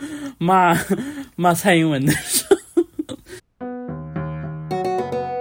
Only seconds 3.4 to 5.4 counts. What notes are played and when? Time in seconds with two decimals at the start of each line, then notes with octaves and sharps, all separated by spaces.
3.61 B3
3.88 D#2
4.16 D#2
4.44 D#2
4.71 F#3 F#4
4.84 F#4
4.98 F#1 B3
5.12 B3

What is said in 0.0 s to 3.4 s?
骂骂蔡英文的时候，